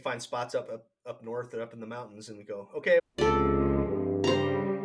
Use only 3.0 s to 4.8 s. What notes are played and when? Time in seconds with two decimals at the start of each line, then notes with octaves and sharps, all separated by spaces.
3.18 C#2 C3 F3 G#3 A4 D5
3.85 G2
4.24 C#3 G3 C5 A#5